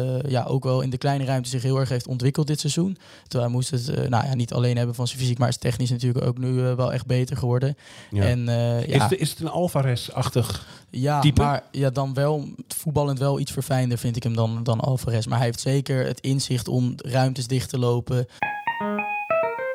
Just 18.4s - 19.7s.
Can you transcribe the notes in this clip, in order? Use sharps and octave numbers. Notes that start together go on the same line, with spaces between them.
G#5
A#5
G#3
G#5
E5
A#4
C5